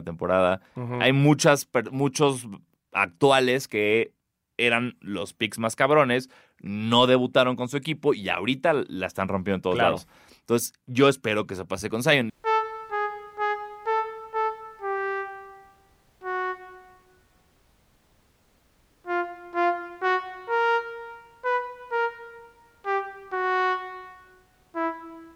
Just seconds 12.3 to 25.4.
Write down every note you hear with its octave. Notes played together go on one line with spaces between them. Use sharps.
A4
G#4
G#4
A4
A4
G4
F#4
F4
F4
F#4
A#4
B4
A#4
G4
F#4
E4